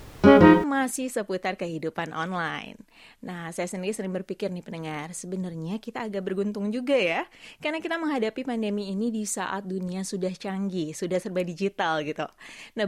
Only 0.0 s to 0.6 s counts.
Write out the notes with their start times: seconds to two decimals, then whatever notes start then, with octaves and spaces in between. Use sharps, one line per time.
0.24 G#3 C#4
0.40 F3 D#4